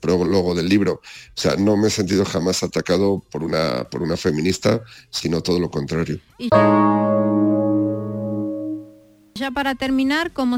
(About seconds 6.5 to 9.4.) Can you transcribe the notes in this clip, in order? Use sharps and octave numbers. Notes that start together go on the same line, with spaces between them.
A2 G#3 D#4 C#5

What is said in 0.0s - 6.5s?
prólogo del libro. O sea, no me he sentido jamás atacado por una, por una feminista, sino todo lo contrario. Y